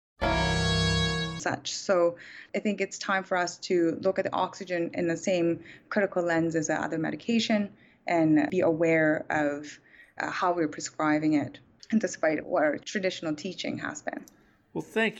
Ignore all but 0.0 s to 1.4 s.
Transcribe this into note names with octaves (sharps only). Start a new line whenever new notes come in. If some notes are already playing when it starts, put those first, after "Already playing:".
C2 G2 E3 F#3 A#3 E4 C#5